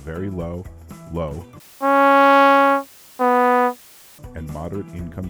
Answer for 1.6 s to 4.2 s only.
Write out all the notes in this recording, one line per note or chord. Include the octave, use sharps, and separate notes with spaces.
C#4
B3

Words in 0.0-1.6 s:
very low, low,